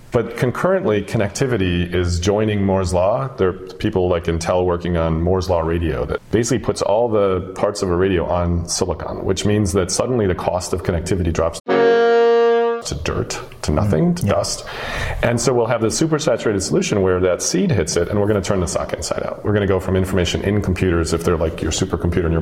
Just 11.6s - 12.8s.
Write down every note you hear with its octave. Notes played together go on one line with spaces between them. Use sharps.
C#3 F#3 A#3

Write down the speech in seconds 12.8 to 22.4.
to dirt, to nothing, mm, to dust. And so we'll have this super saturated solution where that seed hits it, and we're going to turn the sock inside out. We're going to go from information in computers, if they're like your supercomputer in your